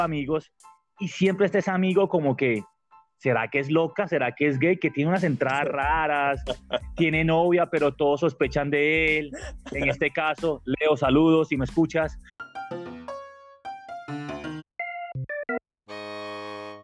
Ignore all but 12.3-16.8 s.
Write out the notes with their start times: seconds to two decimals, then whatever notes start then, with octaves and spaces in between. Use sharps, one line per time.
12.40 F6
12.55 G5
12.71 F3
12.86 E2
13.08 C#5
13.65 G5
13.89 F5
14.08 D3
14.29 D2
14.44 D#3
14.80 F5
15.15 C3
15.29 D5
15.49 B3 A#4 E5
15.89 G#2 D#5 C#6